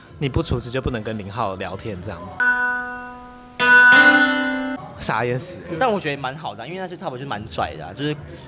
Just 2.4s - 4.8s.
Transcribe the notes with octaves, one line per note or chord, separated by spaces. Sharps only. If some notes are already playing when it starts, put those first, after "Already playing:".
Already playing: B3
B3
C4 D4